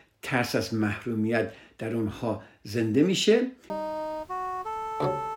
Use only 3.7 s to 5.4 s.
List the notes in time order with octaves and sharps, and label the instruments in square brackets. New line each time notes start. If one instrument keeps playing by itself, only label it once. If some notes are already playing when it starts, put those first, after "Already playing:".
Already playing: [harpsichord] G3 [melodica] D#4
[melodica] F#4
A4
[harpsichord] D2 C3 F#3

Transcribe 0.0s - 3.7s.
ترس از محرومیت در اونها زنده میشه